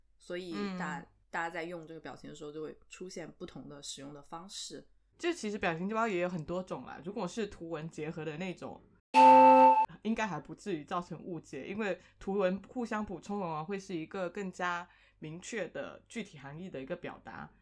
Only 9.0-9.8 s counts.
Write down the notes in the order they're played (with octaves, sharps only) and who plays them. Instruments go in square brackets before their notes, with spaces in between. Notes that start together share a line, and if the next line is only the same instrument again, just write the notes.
[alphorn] C4 [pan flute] A5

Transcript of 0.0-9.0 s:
所以嗯大、大家在用这个表情的时候，就会出现不同的使用的方式。就其实表情包也有很多种啦。如果是图文结合的那种，